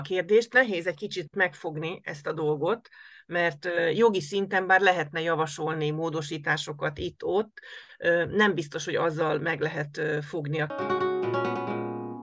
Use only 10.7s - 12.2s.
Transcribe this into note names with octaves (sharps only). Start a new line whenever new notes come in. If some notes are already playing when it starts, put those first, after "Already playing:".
Already playing: C#4 D#4
C#3 G#3 F#4
F#4
F#4
A#2 G#3 B3
C#4
B3
B3
A#2 G#3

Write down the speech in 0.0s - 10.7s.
a kérdést, nehéz egy kicsit megfogni ezt a dolgot, mert jogi szinten bár lehetne javasolni módosításokat itt-ott, nem biztos, hogy azzal meg lehet fogni a